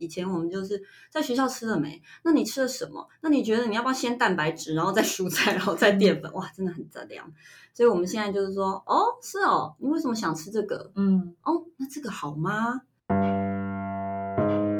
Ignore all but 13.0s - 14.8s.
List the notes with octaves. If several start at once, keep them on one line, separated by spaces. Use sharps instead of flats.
G2
G#2